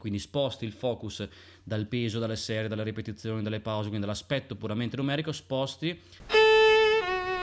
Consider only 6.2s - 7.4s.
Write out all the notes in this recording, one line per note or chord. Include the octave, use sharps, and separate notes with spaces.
A4
F#4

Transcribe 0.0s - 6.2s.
Quindi sposti il focus dal peso, dalle serie, dalle ripetizioni, dalle pause, quindi dall'aspetto puramente numerico, sposti